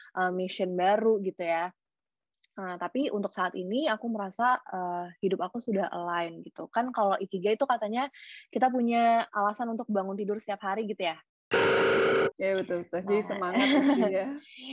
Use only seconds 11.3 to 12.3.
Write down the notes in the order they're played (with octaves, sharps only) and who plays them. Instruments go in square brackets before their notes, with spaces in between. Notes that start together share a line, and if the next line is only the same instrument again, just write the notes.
[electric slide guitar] G4 A4 A#4 C5 C#5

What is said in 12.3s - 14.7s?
Iya betul betul. Nah, Jadi semangat ya.